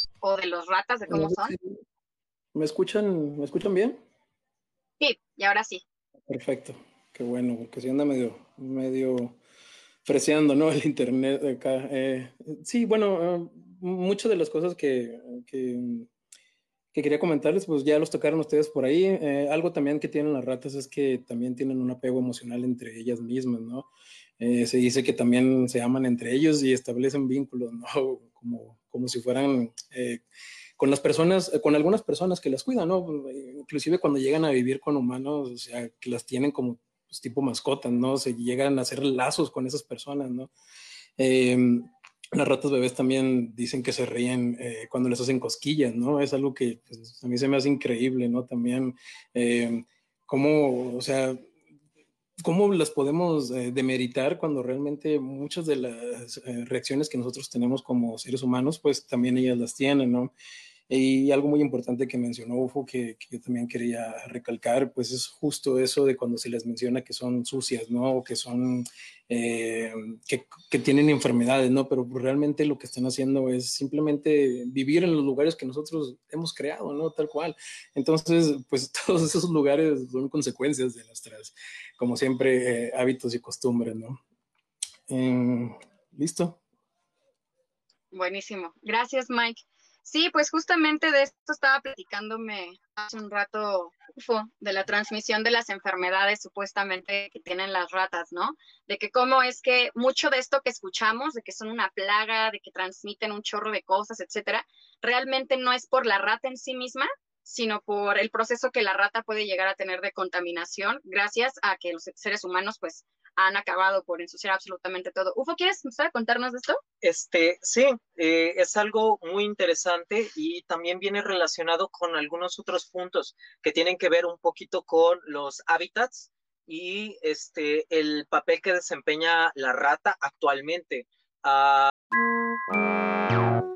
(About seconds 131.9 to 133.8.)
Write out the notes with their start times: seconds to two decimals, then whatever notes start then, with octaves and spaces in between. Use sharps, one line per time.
132.12 A#3 C6 G#6 B6
132.70 F#2 G#3 D#6 D7
133.30 A#2 F#4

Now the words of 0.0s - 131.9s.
o de los ratas, de cómo son? ¿Me escuchan, ¿me escuchan bien? Sí, y ahora sí. Perfecto, qué bueno, porque si anda medio, medio freseando, ¿no? El internet acá. Eh, sí, bueno, eh, muchas de las cosas que, que, quería comentarles, pues ya los tocaron ustedes por ahí. Eh, algo también que tienen las ratas es que también tienen un apego emocional entre ellas mismas, ¿no? se dice que también se aman entre ellos y establecen vínculos, ¿no? Como, como si fueran con las personas, eh, con algunas personas que las cuidan, ¿no? Inclusive cuando llegan a vivir con humanos, o sea, que las tienen como pues, tipo mascotas, ¿no? Se llegan a hacer lazos con esas personas, ¿no? Em, las ratas bebés también dicen que se ríen eh, cuando les hacen cosquillas, ¿no? Es algo que pues, a mí se me hace increíble, ¿no? También, eh, cómo, o sea, cómo las podemos demeritar cuando realmente muchas de las reacciones que nosotros tenemos como seres humanos, pues también ellas las tienen, ¿no? Y algo muy importante que mencionó Ufo, que, yo también quería recalcar, pues es justo eso de cuando se les menciona que son sucias, ¿no? O que son, eh, que, tienen enfermedades, ¿no? Pero realmente lo que están haciendo es simplemente vivir en los lugares que nosotros hemos creado, ¿no? Tal cual. Entonces, pues todos esos lugares son consecuencias de nuestras, como siempre, eh, hábitos y costumbres, ¿no? Eh, Listo. Buenísimo. Gracias, Mike. Sí, pues justamente de esto estaba platicándome hace un rato, de la transmisión de las enfermedades supuestamente que tienen las ratas, ¿no? De que cómo es que mucho de esto que escuchamos, de que son una plaga, de que transmiten un chorro de cosas, etcétera, realmente no es por la rata en sí misma, sino por el proceso que la rata puede llegar a tener de contaminación gracias a que los seres humanos pues han acabado por ensuciar absolutamente todo. Ufo, ¿quieres empezar a contarnos de esto? Este, sí, eh, es algo muy interesante y también viene relacionado con algunos otros puntos que tienen que ver un poquito con los hábitats y este, el papel que desempeña la rata actualmente